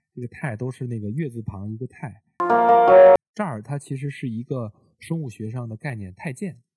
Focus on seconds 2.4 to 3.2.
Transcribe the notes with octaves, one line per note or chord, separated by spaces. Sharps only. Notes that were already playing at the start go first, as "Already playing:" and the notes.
Already playing: F3 F4
A#3
A#3
F#3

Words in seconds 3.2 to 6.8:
这儿它其实是一个生物学上的概念，肽键。